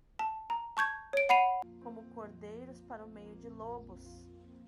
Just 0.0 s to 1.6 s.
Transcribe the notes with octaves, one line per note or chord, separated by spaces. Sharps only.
A5
A#5
A5 C#6 G6 G#6
C#5 D7
F#5 B5 C7 D#7 F7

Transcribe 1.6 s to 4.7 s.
como cordeiros para o meio de lobos.